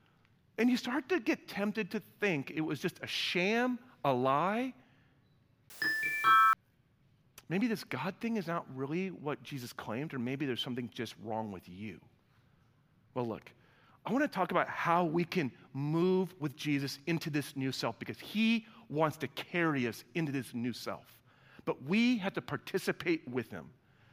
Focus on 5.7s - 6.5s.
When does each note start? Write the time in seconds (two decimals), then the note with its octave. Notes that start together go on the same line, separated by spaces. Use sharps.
5.82 A6
6.03 D7
6.24 C#6 E6 G6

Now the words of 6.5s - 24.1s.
maybe this God thing is not really what Jesus claimed, or maybe there's something just wrong with you. Well, look, I want to talk about how we can move with Jesus into this new self because he wants to carry us into this new self. But we have to participate with him.